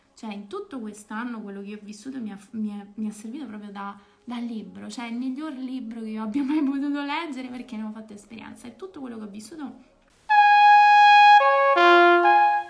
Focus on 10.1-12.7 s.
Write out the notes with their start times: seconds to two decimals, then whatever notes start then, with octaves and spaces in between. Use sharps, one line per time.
10.31 G#5
11.40 C#5
11.76 F4
12.24 G#5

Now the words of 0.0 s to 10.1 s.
Cioè in tutto quest'anno quello che ho vissuto mi ha, mi è, mi è servito proprio da, da, libro, cioè il miglior libro che io abbia mai potuto leggere perché ne ho fatto esperienza e tutto quello che ho vissuto